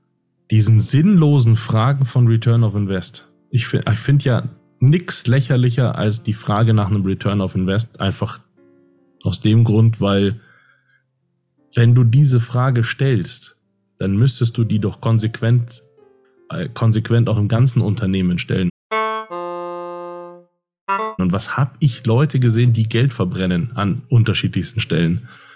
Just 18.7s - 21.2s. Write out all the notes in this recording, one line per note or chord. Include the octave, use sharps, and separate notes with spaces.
A3
F3
G3
A3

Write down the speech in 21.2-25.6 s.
Und was habe ich Leute gesehen, die Geld verbrennen an unterschiedlichsten Stellen?